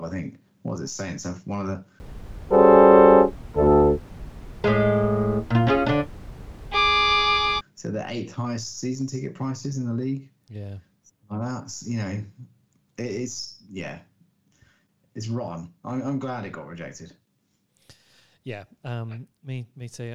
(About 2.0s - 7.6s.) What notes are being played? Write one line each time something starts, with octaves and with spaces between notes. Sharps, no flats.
G3 C#4 F#4 G#4 A4 C5
D2 A4
A2 G#3
A#2 F4
C#4 F4 G#4
D3 D4
G#4 D6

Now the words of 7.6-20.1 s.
so the eighth highest season ticket prices in the league. Yeah. Like that's you know, it, it's yeah, it's rotten. I'm, I'm glad it got rejected. Yeah, um, me, me too.